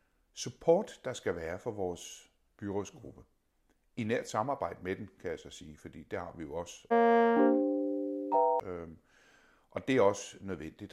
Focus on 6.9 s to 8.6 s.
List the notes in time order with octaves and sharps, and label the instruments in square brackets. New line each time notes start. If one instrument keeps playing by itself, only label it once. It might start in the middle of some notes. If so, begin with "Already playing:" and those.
Already playing: [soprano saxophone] A#3 [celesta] A#4 C#5 F5
[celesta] D4 G4 C5
B4 E5 G5 A#5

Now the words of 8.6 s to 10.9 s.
Øh, og det er også nødvendigt.